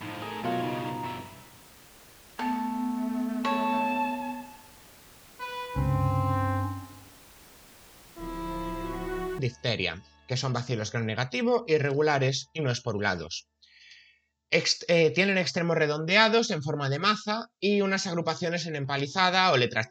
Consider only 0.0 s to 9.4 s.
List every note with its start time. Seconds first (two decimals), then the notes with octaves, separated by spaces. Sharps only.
0.02 A2 F3 D#4
0.22 A3 G#4 A#4 G#5
0.44 B2 F#3 F4 A#4 C#5
0.61 G2 C#3 D#4
0.85 A#5
1.04 G2 E5
2.39 A3 B3 A5
3.45 C#5 A5
5.40 B4
5.76 C#2 G2 C3 C4 C#4
8.18 D1 F3 E4
8.79 F#4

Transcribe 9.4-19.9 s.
diphtheria, que son bacilos gram negativo, irregulares y no esporulados. Eh, tienen extremos redondeados en forma de maza y unas agrupaciones en empalizada o letras